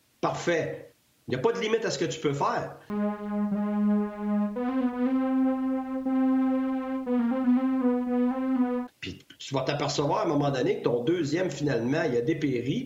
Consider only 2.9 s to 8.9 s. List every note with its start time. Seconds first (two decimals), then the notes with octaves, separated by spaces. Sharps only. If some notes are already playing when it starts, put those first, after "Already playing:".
Already playing: G#3
3.51 G3
3.55 G#3
4.56 B3
4.69 C4
4.80 B3
4.93 B3
5.06 C4
6.05 C4
7.06 B3
7.19 A#3
7.31 C4
7.44 B3
7.57 C4
7.81 B3
8.06 B3
8.31 C4
8.56 B3